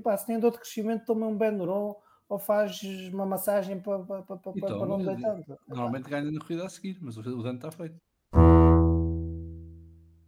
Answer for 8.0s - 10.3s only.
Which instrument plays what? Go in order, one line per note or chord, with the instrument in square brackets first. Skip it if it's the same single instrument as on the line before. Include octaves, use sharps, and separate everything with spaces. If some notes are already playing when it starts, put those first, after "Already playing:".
[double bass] E2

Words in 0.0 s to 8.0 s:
Pá, se tem dor de crescimento, toma um Benuron ou faz uma massagem para, para, para, para, então, não deitar. Normalmente ganha na corrida a seguir, mas o dano está feito.